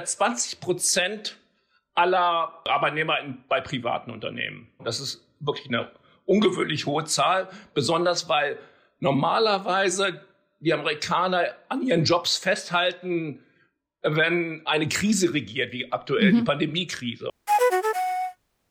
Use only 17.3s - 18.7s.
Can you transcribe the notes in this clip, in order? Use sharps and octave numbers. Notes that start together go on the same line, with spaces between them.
G#5
B4
F#4
A4
F#5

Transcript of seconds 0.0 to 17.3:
20 Prozent aller Arbeitnehmer in, bei privaten Unternehmen. Das ist wirklich eine ungewöhnlich hohe Zahl, besonders weil normalerweise die Amerikaner an ihren Jobs festhalten, wenn eine Krise regiert, wie aktuell mhm. die Pandemiekrise.